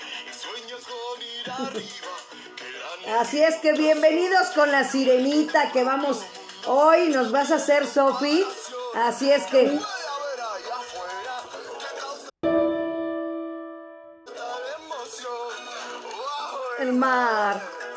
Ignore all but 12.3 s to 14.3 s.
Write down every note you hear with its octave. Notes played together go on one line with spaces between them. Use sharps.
E4 D5